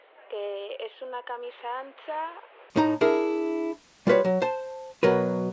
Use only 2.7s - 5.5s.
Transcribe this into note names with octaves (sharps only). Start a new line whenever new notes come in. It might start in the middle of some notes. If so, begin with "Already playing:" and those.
A2 D#4 A#5
D4 E4 G#4 A#4
G3 F4 F#4 B4 C#5
F#3
C5 A5
B2 F#3 A#4 B4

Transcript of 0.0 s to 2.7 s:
Que es una camisa ancha